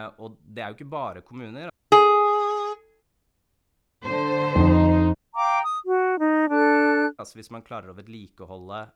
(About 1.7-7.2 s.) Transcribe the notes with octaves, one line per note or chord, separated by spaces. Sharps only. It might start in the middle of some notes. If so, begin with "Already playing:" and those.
G#4
D3 C5
F2 D#4
F5 G5 A#5 D6
D#6
F#4
D#4
D4 A4 F#6